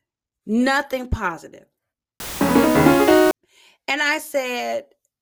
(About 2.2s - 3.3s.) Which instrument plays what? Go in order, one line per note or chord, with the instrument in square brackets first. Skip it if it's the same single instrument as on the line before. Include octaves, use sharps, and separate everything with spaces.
[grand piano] F1 C#4
B3
A#3 C#4
B3 D#4
D#2 C#3
C#4 F4
G#4
D#4 F#4